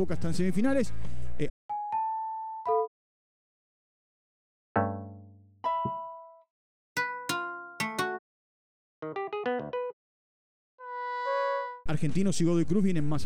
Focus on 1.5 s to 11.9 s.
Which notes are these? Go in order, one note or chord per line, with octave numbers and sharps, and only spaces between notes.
G#5
A5
A4 F5 B5
G2 A3 C#4
E5 B5
B4
F4
A3
F#4
D#3
G4
G#4
B3
D2
B4
B4
C#5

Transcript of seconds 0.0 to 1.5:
Boca está en semifinales, eh,